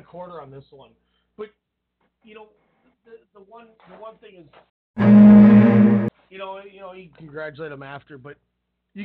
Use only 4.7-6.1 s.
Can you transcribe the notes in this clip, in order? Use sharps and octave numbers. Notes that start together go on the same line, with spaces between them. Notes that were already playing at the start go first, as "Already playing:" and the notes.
A#2 G#3